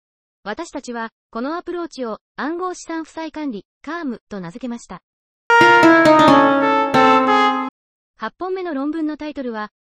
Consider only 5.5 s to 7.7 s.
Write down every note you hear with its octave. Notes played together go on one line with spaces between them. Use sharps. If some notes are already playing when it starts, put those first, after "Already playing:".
Already playing: A#4
F4
E4
D#4
D4
C#4 A4
A4
C4 A4
G#4